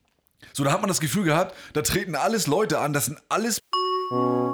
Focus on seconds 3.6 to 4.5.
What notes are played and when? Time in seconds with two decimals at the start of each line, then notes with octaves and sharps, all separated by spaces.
3.73 F#4 C#6
4.12 B2 C#4